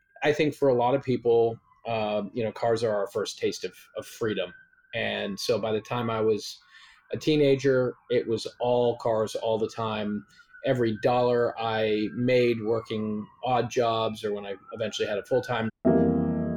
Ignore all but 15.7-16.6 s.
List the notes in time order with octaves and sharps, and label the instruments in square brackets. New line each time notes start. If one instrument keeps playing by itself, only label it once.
[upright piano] F2 E3 G3 A#3 E5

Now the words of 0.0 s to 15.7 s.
I think for a lot of people, uh, you know, cars are our first taste of, of freedom. And so by the time I was a teenager, it was all cars all the time. Every dollar I made working odd jobs or when I eventually had a full time